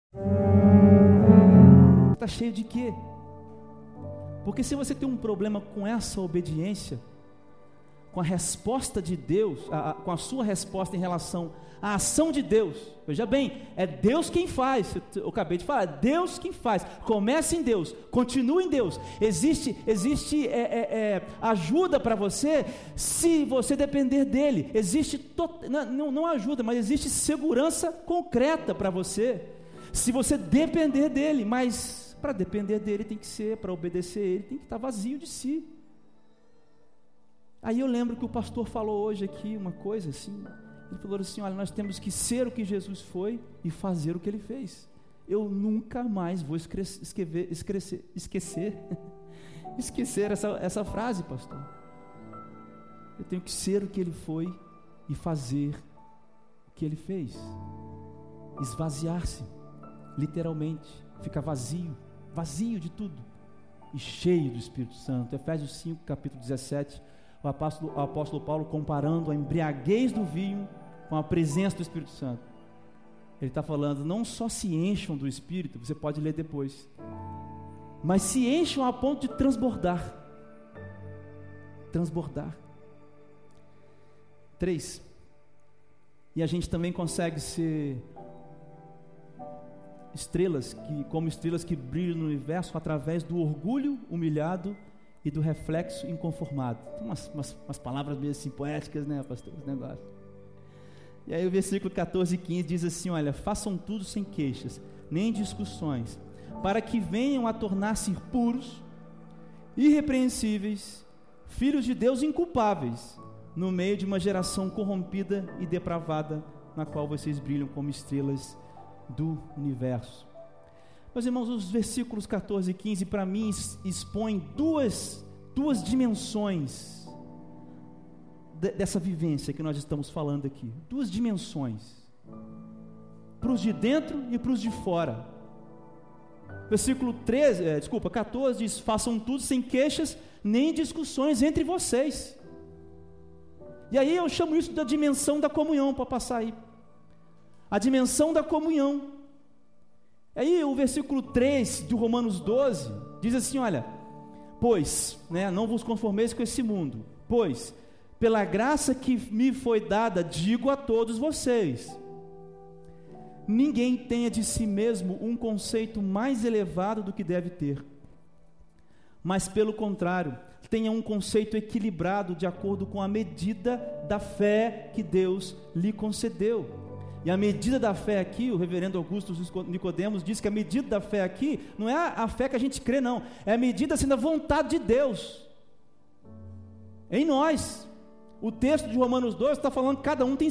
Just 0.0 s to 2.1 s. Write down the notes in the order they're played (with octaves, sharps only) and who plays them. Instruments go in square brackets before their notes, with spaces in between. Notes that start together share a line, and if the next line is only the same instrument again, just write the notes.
[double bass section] F#1 G2 G3 G#3
G2 B2 F#3 G#3 A3
F2 C3